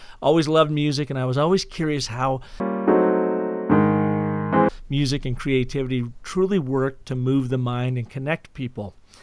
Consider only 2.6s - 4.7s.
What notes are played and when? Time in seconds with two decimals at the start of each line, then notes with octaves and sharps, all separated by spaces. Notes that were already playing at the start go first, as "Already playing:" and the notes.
Already playing: G3 A#3 C#4 F4
2.87 F#3 A3 C4 D#4 F#4
3.69 G#2 D#3 G#3
4.52 E3 G#3 C4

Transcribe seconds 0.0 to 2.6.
Always loved music, and I was always curious how